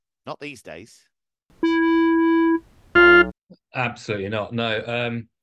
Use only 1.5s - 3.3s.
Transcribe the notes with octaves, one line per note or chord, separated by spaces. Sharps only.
E4
B1 F4